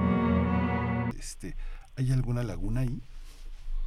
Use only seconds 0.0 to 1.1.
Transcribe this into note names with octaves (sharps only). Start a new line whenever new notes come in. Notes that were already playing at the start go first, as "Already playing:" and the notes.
Already playing: E2 B2 F#3 A#3
A#2 F#3 B3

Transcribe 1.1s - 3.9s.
Este, ¿Hay alguna laguna ahí?